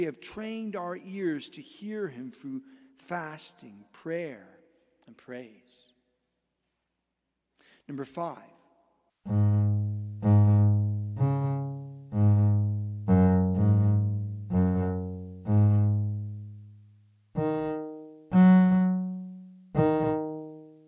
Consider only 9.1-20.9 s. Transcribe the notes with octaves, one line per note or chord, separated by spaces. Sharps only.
G#2
G#2
C#3
G#2
F#2
G#2
F#2
G#2
D#3
F#3
D#3